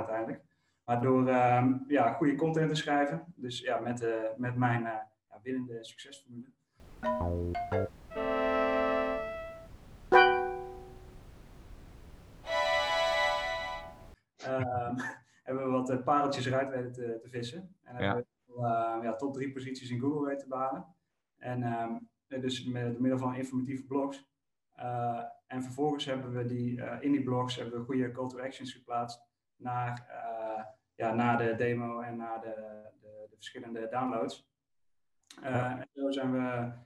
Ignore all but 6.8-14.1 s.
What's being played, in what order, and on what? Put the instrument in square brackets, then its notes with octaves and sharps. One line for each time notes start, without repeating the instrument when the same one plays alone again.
[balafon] A#3 D#5 B5
[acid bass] F2
[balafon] F5
[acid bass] G2 [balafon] A4 C5 E5
[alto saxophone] A3 [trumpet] C4 [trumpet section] D5 [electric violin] E5
[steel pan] F#4 B4 G5
[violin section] D5 E5 F#5 G#5 B5 B6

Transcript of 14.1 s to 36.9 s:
uh, hebben we wat uh, pareltjes eruit weten te, te vissen. En ja. hebben we ja, top drie posities in Google weten te behalen. En um, dus met, door middel van informatieve blogs. en vervolgens hebben we die, in die blogs hebben we goede call to actions geplaatst naar, ja, naar de demo en naar de, de, de verschillende downloads. En zo zijn we